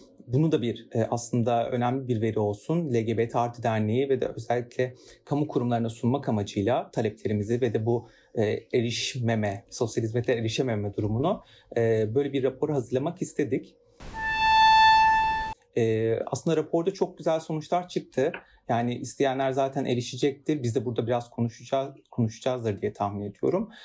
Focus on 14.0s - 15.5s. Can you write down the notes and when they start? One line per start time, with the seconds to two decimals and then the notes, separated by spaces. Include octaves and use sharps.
14.16 A5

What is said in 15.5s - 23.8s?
E, aslında raporda çok güzel sonuçlar çıktı. Yani isteyenler zaten erişecektir. Biz de burada biraz konuşacağız, konuşacağızdır diye tahmin ediyorum.